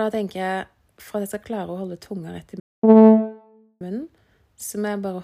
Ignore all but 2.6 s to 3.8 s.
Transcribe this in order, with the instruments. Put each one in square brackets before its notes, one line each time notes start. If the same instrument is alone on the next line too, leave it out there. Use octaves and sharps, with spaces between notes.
[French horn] A3